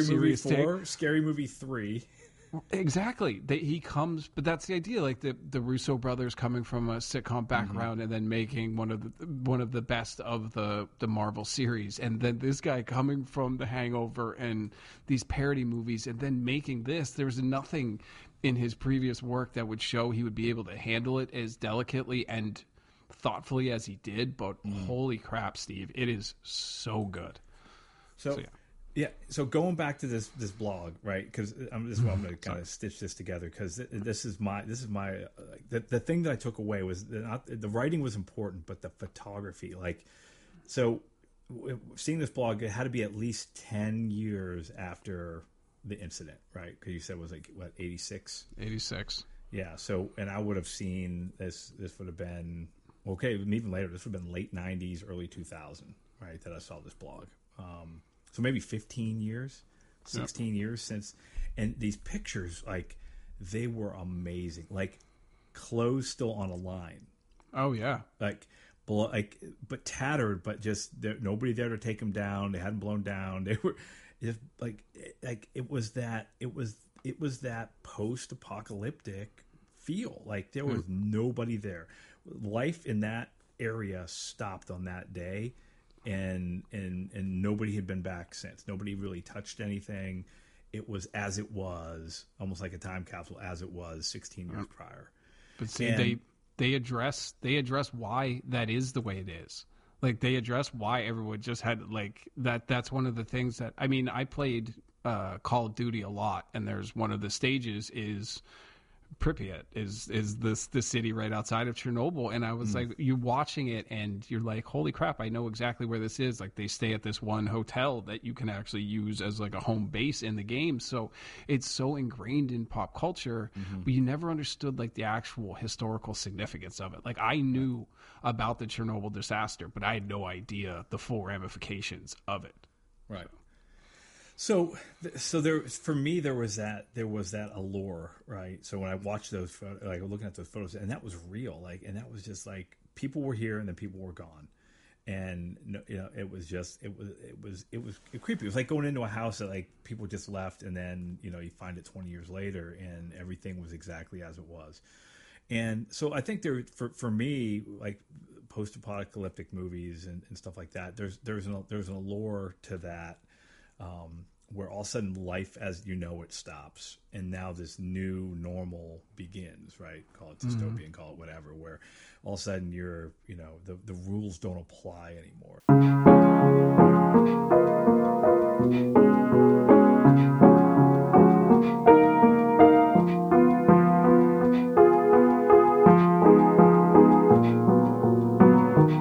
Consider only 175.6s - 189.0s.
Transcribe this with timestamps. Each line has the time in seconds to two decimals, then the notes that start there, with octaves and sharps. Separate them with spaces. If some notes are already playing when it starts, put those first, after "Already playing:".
175.69 C#3
176.06 F3 G#3 C#4
176.41 C#3
176.78 F3 G#3 C#4
177.14 A#3
177.51 F4 B4 D#5
177.87 A#3
178.23 F4 B4 D#5
178.59 B2
178.95 G#3 C#4
179.32 B2
179.69 G#3 C#4
180.05 C#3
180.41 F3 G#3 C#4 F#4
180.77 C#3
181.13 F3 G#3 C#4 F#4
181.50 A#3
181.86 D#4 A#4 F5
182.22 A#3
182.59 D#4 A#4 F5
182.95 F3
183.31 B3 F4
183.68 F3
184.04 B3 F4
184.41 B3
184.77 F4 G#4
185.13 B3
185.50 F4 G#4
185.86 F3
186.22 G#3 B3 D#4 G#4
186.58 F3
186.94 G#3 B3 D#4 G#4
187.30 A#2
187.67 F#3 B3
188.03 A#2
188.40 F#3 B3
188.77 D#3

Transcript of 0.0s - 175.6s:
serious Movie Four, take. Scary Movie Three. Exactly. They, he comes, but that's the idea. Like the the Russo brothers coming from a sitcom background mm-hmm. and then making one of the one of the best of the the Marvel series, and then this guy coming from The Hangover and these parody movies, and then making this. There's nothing in his previous work that would show he would be able to handle it as delicately and thoughtfully as he did. But mm. holy crap, Steve, it is so good. So, so yeah. Yeah. So going back to this this blog, right? Because I'm this is why I'm going to kind of stitch this together because this is my this is my uh, the the thing that I took away was not the writing was important, but the photography. Like, so seeing this blog, it had to be at least ten years after the incident, right? Because you said it was like what 86? 86. Yeah. So and I would have seen this. This would have been okay. Even later, this would have been late '90s, early 2000, right? That I saw this blog. Um, so maybe 15 years, 16 yep. years since. And these pictures, like, they were amazing. Like, clothes still on a line. Oh, yeah. Like, like but tattered, but just there, nobody there to take them down. They hadn't blown down. They were just like like it was that it was it was that post apocalyptic feel. Like there was mm. nobody there. Life in that area stopped on that day, and and and nobody had been back since. Nobody really touched anything. It was as it was, almost like a time capsule, as it was 16 years prior. But see, and, they they address they address why that is the way it is. Like they address why everyone just had like that. That's one of the things that I mean. I played uh, Call of Duty a lot, and there's one of the stages is Pripyat is is this the city right outside of Chernobyl, and I was mm. like, you're watching it, and you're like, holy crap, I know exactly where this is. Like they stay at this one hotel that you can actually use as like a home base in the game, so it's so ingrained in pop culture, mm-hmm. but you never understood like the actual historical significance of it. Like I knew about the Chernobyl disaster, but I had no idea the full ramifications of it. Right. So. So, so there for me there was that there was that allure, right? So when I watched those, like looking at those photos, and that was real, like, and that was just like people were here and then people were gone, and you know it was just it was it was it was creepy. It was like going into a house that like people just left, and then you know you find it twenty years later, and everything was exactly as it was. And so I think there for for me like post-apocalyptic movies and, and stuff like that. There's there's an there's an allure to that um, where all of a sudden life as you know it stops and now this new normal begins right? Call it dystopian mm-hmm. call it whatever where all of a sudden you're you know the, the rules don't apply anymore.